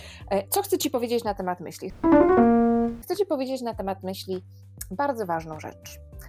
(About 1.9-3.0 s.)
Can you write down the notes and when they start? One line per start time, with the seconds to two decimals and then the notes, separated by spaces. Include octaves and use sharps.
2.04 E4
2.12 D4
2.20 F4
2.29 F#4
2.37 A#3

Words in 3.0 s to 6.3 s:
Chcę Ci powiedzieć na temat myśli bardzo ważną rzecz.